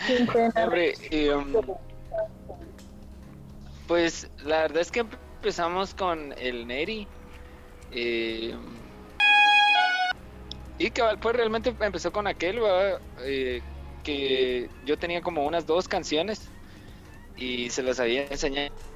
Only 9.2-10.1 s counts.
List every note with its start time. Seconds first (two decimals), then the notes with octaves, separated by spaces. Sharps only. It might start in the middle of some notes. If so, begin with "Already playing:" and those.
Already playing: G#5
9.77 F#5